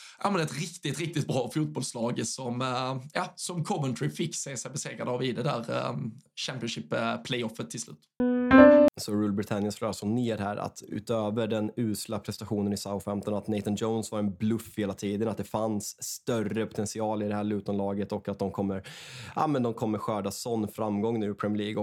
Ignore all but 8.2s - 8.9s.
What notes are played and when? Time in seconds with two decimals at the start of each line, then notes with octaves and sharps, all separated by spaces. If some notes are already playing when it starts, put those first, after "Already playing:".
Already playing: B3
8.51 C4
8.58 D4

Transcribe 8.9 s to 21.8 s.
Så Rule Britannia slår alltså ner här att utöver den usla prestationen i Southampton, att Nathan Jones var en bluff hela tiden, att det fanns större potential i det här Luton-laget och att de kommer, ja, men de kommer skörda sån framgång nu i Premier League.